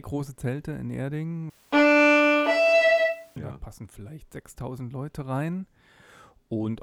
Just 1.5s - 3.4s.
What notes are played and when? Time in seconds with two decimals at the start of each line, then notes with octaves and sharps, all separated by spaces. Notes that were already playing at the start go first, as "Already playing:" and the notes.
1.73 D4
2.48 E5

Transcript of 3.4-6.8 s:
Ja. da passen vielleicht 6000 Leute rein. Und